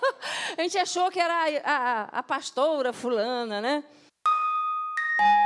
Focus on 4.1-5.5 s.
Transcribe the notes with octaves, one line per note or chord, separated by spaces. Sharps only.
D#6
A#6
G#5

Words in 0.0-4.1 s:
a gente achou que era a, a, a pastora fulana, né?